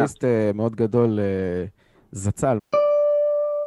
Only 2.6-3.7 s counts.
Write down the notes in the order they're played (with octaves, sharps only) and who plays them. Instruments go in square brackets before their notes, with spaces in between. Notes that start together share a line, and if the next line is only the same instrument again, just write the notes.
[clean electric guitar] D5